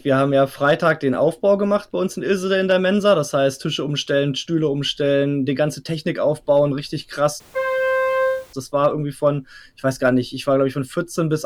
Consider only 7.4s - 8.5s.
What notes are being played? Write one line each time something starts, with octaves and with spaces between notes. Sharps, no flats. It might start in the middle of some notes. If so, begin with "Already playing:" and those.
C5